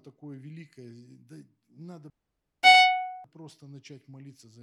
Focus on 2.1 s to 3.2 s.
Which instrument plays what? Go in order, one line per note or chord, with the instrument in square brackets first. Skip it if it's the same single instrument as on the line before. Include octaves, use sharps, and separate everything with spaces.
[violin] F#5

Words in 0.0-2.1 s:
такое великое. Да надо